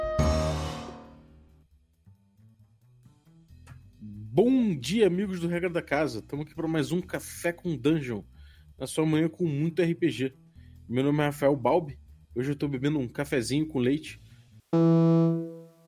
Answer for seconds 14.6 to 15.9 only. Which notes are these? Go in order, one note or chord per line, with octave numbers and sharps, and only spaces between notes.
E3